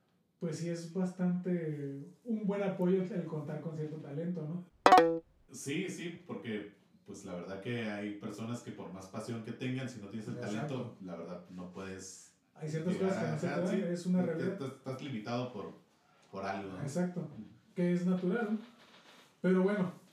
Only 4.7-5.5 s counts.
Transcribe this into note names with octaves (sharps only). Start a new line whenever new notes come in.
G3
F#4
E3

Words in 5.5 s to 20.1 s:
Sí, sí, porque pues la verdad que hay personas que por más pasión que tengan, si no tienes el Exacto. talento, la verdad no puedes... Hay ciertas cosas que no se dan, sí, es una realidad. Estás limitado por, por algo, ¿no? Exacto, que es natural. ¿no? Pero bueno,